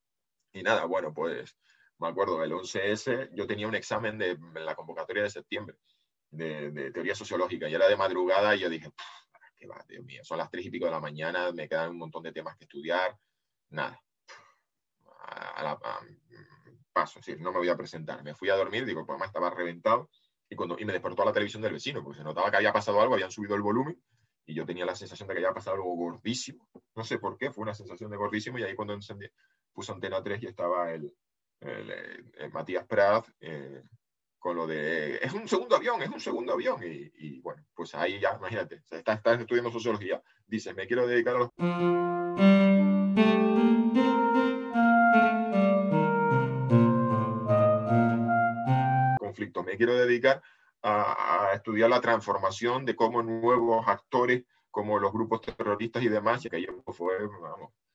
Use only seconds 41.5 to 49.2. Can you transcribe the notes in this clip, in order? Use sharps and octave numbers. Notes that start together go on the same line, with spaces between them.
F3 F4
G3
D4
A3 G4
A#3
C4 A#4
C4
A#3 F5
A3
G3 D5
D#3 A#4
C3
A#2 C5
A2
A2 D#5
A#2 F5
F5
C3 G5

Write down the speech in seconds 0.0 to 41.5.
Y nada, bueno, pues me acuerdo, el 11S, yo tenía un examen de la convocatoria de septiembre de, teoría sociológica y era de madrugada y yo dije, qué va, Dios mío, son las tres y pico de la mañana, me quedan un montón de temas que estudiar, nada. paso, es decir, no me voy a presentar. Me fui a dormir, digo, pues además estaba reventado y, cuando, y me despertó a la televisión del vecino, porque se notaba que había pasado algo, habían subido el volumen y yo tenía la sensación de que había pasado algo gordísimo. No sé por qué, fue una sensación de gordísimo y ahí cuando encendí, puse Antena 3 y estaba el, el, Matías Prat eh, con lo de, es un segundo avión, es un segundo avión. Y, bueno, pues ahí ya, imagínate, estás, estudiando sociología, dices, me quiero dedicar a los